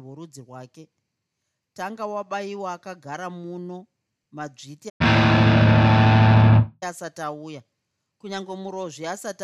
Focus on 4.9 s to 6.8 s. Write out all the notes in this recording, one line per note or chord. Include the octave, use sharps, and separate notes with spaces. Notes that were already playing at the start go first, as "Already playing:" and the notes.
D#2 A2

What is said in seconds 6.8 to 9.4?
asati auya kunyange murozvi asati